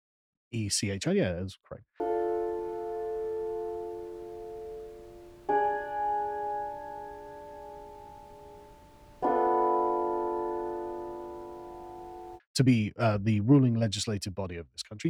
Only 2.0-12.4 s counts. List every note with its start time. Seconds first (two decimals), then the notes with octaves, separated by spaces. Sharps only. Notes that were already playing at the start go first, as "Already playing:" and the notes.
Already playing: D4 F4 A4 F5
5.49 D4 G#4 D5
9.22 B3 D4 F4 A4